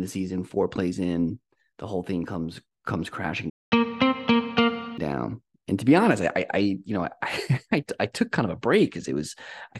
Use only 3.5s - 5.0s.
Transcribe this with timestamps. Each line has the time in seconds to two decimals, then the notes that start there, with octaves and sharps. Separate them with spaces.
3.73 A#3
4.02 C4
4.29 A#3
4.58 A#3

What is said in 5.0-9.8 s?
down. And to be honest, I, I you know, I, I, I took kind of a break because it was I